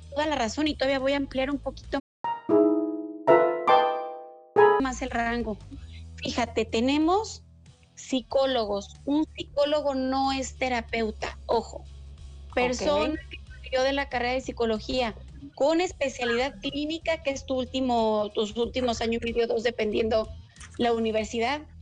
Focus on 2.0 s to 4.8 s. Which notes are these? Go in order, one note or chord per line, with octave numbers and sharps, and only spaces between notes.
A#5
D#4 E4 G#4
F4 A4 B4 E5 A#5
B4 D#5 G5 A5 C6 D6
G#4 A4 G#5 A#5 B5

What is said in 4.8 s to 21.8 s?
más el rango. Fíjate, tenemos psicólogos. Un psicólogo no es terapeuta, ojo. Persona que salió de la carrera de psicología con especialidad clínica, que es tu último, tus últimos años y medio, dos, dependiendo la universidad,